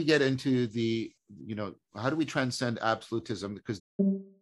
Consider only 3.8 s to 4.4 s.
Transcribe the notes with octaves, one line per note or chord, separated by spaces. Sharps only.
G3